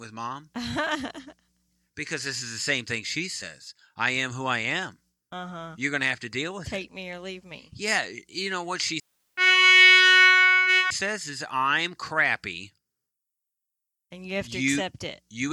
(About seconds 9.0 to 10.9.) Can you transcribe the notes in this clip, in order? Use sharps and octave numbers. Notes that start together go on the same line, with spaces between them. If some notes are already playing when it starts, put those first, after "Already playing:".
F#4
F#4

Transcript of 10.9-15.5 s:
says is I'm crappy. And you have to You- accept it. You